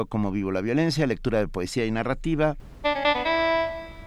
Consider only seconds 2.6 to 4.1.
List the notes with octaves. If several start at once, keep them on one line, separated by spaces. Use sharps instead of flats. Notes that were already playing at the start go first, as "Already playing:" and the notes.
D4
C#4
D4
B3
E4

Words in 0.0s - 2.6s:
como vivo la violencia, lectura de poesía y narrativa,